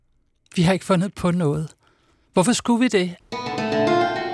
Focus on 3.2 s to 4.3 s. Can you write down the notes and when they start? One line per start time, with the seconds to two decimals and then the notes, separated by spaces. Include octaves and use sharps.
3.32 B3
3.46 D3
3.58 A3
3.72 D3
3.87 F4
4.01 G5
4.16 F#4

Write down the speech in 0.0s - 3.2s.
vi har ikke fundet på noget. Hvorfor skulle vi det?